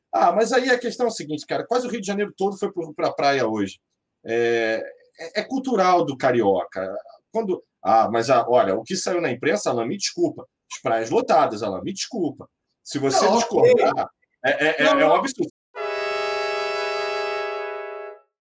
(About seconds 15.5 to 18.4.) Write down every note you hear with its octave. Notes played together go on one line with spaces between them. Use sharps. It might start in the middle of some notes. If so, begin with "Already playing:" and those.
G4 G#4 B4 C#5 D#5 E5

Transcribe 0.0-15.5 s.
Ah, mas aí a questão é a seguinte, cara, quase o Rio de Janeiro todo foi para a praia hoje. É, é, é, cultural do carioca. Quando. Ah, mas ah, olha, o que saiu na imprensa, Alain, me desculpa. As praias lotadas, Alain, me desculpa. Se você não, discordar, é, é, é, um absurdo.